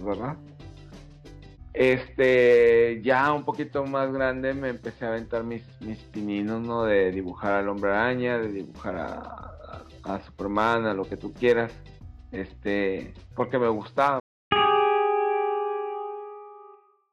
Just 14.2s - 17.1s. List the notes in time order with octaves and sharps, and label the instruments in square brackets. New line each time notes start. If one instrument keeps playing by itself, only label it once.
[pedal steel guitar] G4 G#4